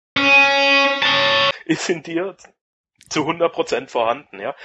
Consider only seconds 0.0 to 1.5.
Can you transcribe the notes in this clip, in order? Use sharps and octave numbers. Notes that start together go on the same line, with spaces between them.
C#4
C#5 A5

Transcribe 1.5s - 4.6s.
ist in dir zu 100 Prozent vorhanden, ja.